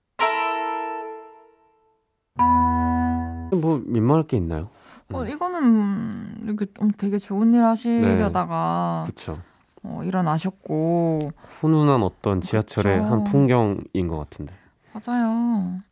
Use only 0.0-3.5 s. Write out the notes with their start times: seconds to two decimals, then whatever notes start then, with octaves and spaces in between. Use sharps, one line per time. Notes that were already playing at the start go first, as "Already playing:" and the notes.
0.19 E4 A4 A#4 C6
2.39 E2 B3 B5